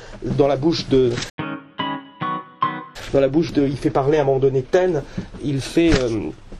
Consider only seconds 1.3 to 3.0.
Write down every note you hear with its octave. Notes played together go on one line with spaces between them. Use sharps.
D#3 G#3 C#4
D#3 G#3 C#4 B5
D#3 F#3 B3 C#6
D#3 F#3 B3 C6